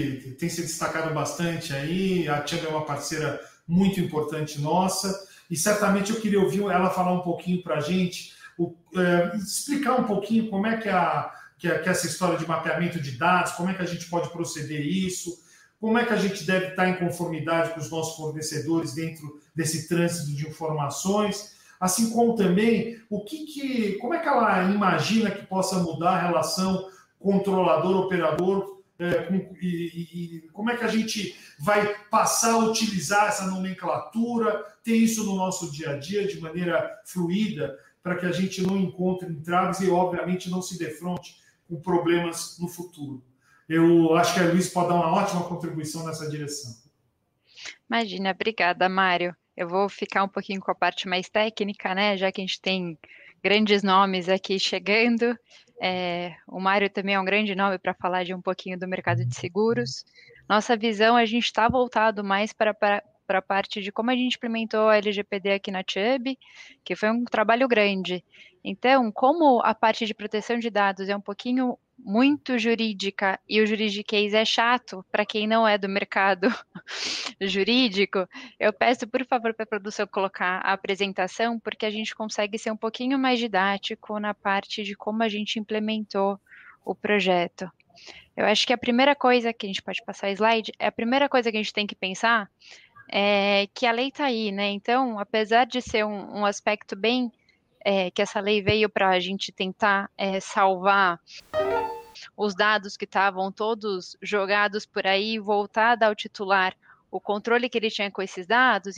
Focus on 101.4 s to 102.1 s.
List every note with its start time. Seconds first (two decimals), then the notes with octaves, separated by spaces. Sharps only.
101.54 D#5
101.59 G4
101.65 E5
101.71 A#4
101.76 A5